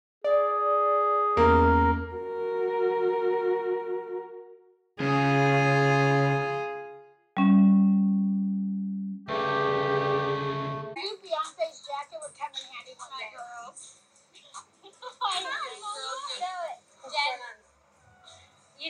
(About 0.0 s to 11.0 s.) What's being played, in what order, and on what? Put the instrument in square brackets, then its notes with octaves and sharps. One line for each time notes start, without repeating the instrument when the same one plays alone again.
[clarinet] G#4 [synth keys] D5
[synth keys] E2 C#4 [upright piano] A#3 [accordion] A#4
[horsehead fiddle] F#4 A#4
[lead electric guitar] C#3 [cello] F4 G#4
[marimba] G3 C#4
[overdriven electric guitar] D2 C#3 [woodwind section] G2 G4 [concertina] A3 [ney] G#4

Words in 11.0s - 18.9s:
knew Beyonce's jacket would come in handy one day. girl. so, Jen, you